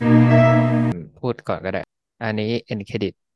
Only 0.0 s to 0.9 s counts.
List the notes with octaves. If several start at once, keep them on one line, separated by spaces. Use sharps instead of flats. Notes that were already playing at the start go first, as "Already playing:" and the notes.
Already playing: B2 A#3 D#4
E5